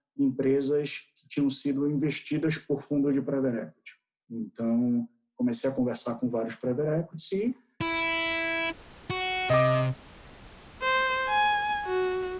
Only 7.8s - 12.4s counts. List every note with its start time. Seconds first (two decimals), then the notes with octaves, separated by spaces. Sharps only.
7.81 E4
9.10 F#4
9.50 C3 D#5 D6
10.82 C5
11.28 G#5
11.85 F#4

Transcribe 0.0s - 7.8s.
empresas que tinham sido investidas por fundos de private equity. Então, comecei a conversar com vários private equities e